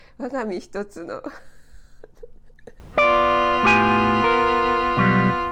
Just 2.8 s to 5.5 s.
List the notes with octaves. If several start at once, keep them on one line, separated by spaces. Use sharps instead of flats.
B3 F4 D5
A2 G4 G#5
A#4
B2 F#3 G3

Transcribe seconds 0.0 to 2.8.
我が身一つの。